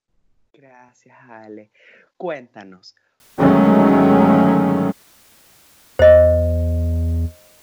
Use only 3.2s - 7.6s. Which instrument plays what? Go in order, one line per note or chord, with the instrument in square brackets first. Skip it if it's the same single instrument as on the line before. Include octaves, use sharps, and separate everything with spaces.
[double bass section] G1 D#3 F#3 G#3 A3 C#4
[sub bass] E2 [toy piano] C5 D#5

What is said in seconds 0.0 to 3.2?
Gracias, Ale. Cuéntanos,